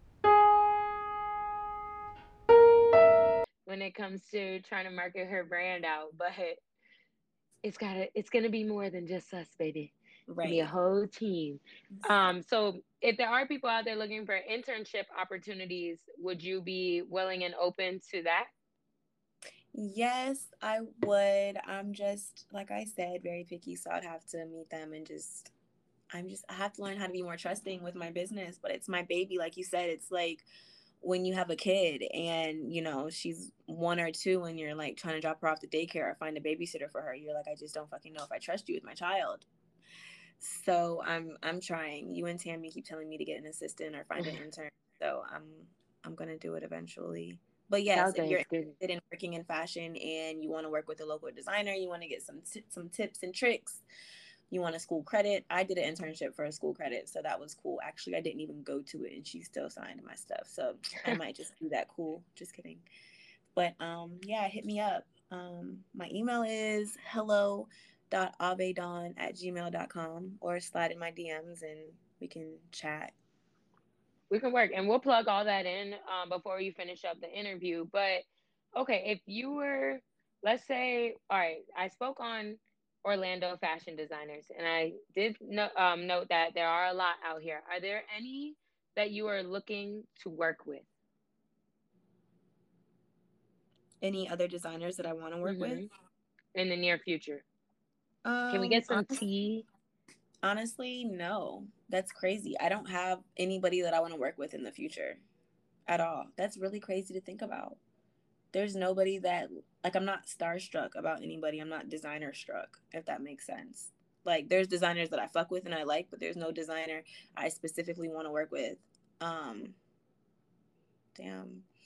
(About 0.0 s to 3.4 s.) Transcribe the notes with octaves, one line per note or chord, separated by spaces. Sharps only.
G#4
A#4
E5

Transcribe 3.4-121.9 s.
when it comes to trying to market her brand out but it's gotta it's gonna be more than just us baby right. whole team. Um, so if there are people out there looking for internship opportunities, would you be willing and open to that? Yes, I would. I'm just like I said, very picky, so I'd have to meet them and just I'm just I have to learn how to be more trusting with my business, but it's my baby like you said, it's like when you have a kid and you know she's one or two and you're like trying to drop her off to daycare or find a babysitter for her you're like i just don't fucking know if i trust you with my child so I'm I'm trying. You and Tammy keep telling me to get an assistant or find an intern. So I'm I'm gonna do it eventually. But yes, if you're interested in working in fashion and you want to work with a local designer, you want to get some t- some tips and tricks you want a school credit. I did an internship for a school credit, so that was cool. Actually, I didn't even go to it, and she still signed my stuff. So I might just do that. Cool. Just kidding. But um, yeah, hit me up. Um, my email is hello.avedon at gmail.com or slide in my DMs and we can chat. We can work and we'll plug all that in um, before you finish up the interview. But okay, if you were, let's say, all right, I spoke on Orlando fashion designers, and I did no, um, note that there are a lot out here. Are there any that you are looking to work with? Any other designers that I want to work mm-hmm. with in the near future? Um, Can we get some honestly, tea? Honestly, no. That's crazy. I don't have anybody that I want to work with in the future at all. That's really crazy to think about there's nobody that like I'm not starstruck about anybody. I'm not designer struck, if that makes sense. Like there's designers that I fuck with and I like, but there's no designer I specifically want to work with. Um damn.